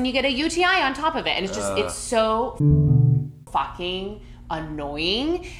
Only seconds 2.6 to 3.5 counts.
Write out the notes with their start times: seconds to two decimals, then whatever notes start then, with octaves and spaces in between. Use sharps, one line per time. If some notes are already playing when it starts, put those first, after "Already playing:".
Already playing: D3
2.70 E2
2.88 B2